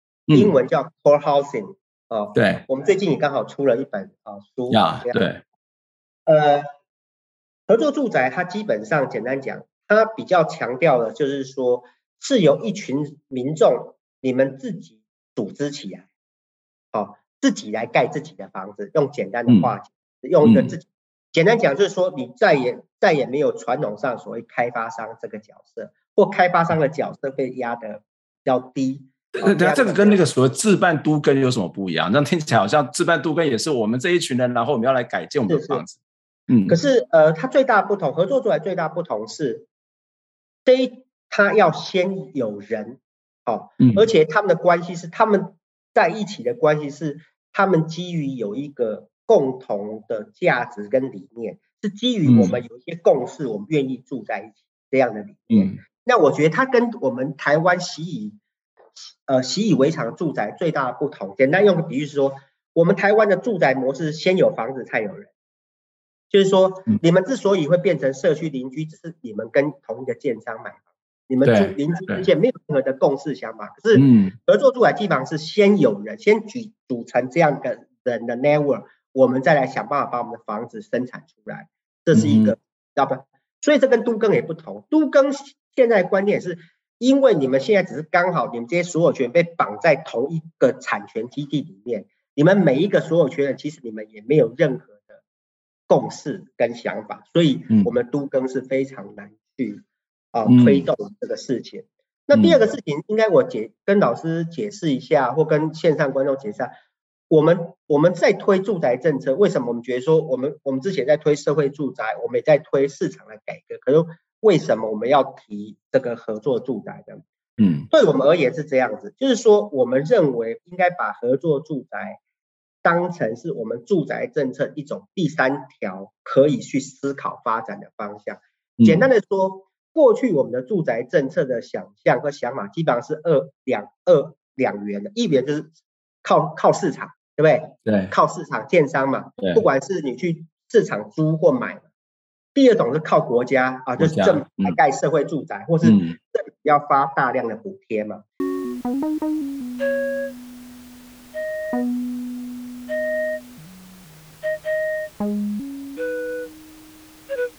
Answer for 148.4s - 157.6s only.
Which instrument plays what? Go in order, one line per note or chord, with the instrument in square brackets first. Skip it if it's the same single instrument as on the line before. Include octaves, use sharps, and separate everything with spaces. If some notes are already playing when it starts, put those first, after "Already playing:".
Already playing: [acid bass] C#4 [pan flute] F#4
[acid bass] B3
B3
C#4
D#4
D#4
C#4
B3
[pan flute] C#5
D#5
[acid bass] B3
[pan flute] D#5
[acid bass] D#3
F#3
D#3
[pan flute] D#5
D#5
[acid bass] G#3
C#4
[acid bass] D#4 [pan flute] B4
[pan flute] C#5
B4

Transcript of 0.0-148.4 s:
英文叫 co-housing。哦，对，我们最近也刚好出了一本啊书呀，对，呃，合作住宅它基本上简单讲，它比较强调的就是说，是由一群民众你们自己组织起来，哦，自己来盖自己的房子，用简单的话，嗯、用一个自己，嗯、简单讲就是说，你再也再也没有传统上所谓开发商这个角色，或开发商的角色被压得比较低。那这个跟那个所谓自办都更有什么不一样？那听起来好像自办都更也是我们这一群人，然后我们要来改建我们的房子。嗯，可是呃，它最大不同，合作出来最大不同是，这一他要先有人，哦，嗯，而且他们的关系是他们在一起的关系是，他们基于有一个共同的价值跟理念，是基于我们有一些共识，我们愿意住在一起这样的理念。嗯，那我觉得它跟我们台湾习以呃，习以为常的住宅最大的不同，简单用个比喻是说，我们台湾的住宅模式先有房子才有人，就是说，你们之所以会变成社区邻居，只是你们跟同一个建商买房，你们住邻居之间没有任何的共识想法。可是，合作住宅基本上是先有人先组组成这样的人的 network，我们再来想办法把我们的房子生产出来，这是一个，知道吧？所以这跟都更也不同，都更现在的观念是。因为你们现在只是刚好，你们这些所有权被绑在同一个产权基地里面，你们每一个所有权人其实你们也没有任何的共识跟想法，所以我们都更是非常难去啊推动这个事情。那第二个事情，应该我解跟老师解释一下，或跟线上观众解释一下，我们我们在推住宅政策，为什么我们觉得说我们我们之前在推社会住宅，我们也在推市场的改革，可是。为什么我们要提这个合作住宅的？嗯，对我们而言是这样子，就是说，我们认为应该把合作住宅当成是我们住宅政策一种第三条可以去思考发展的方向。简单的说，过去我们的住宅政策的想象和想法基本上是二两二两元的，一元就是靠靠市场，对不对？对，靠市场建商嘛，对，不管是你去市场租或买。第二种是靠国家啊，就是政府来盖社会住宅，嗯、或是政府要发大量的补贴嘛。嗯、